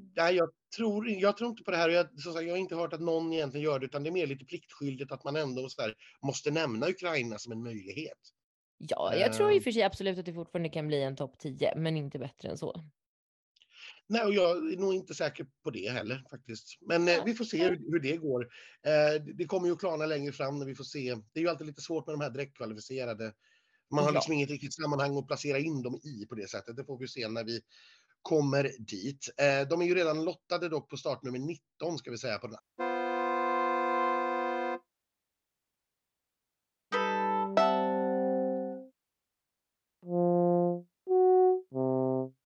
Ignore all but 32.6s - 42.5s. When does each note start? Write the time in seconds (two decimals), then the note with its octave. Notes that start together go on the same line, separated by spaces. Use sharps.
32.79 B3 F4 C5
36.92 G3 D#4 A4 B4
37.57 C4 E5 F#5 A5
40.05 F3
41.09 F#4
41.74 C3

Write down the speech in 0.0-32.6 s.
Nej, jag tror, jag tror inte på det här. Jag, så sagt, jag har inte hört att någon egentligen gör det, utan det är mer lite pliktskyldigt att man ändå här, måste nämna Ukraina som en möjlighet. Ja, jag tror i och för sig absolut att det fortfarande kan bli en topp 10, men inte bättre än så. Nej, och jag är nog inte säker på det heller faktiskt. Men eh, vi får se hur, hur det går. Eh, det kommer ju att klarna längre fram när vi får se. Det är ju alltid lite svårt med de här direktkvalificerade. Man har liksom inget riktigt sammanhang att placera in dem i på det sättet. Det får vi se när vi kommer dit. Eh, de är ju redan lottade dock på startnummer 19 ska vi säga på den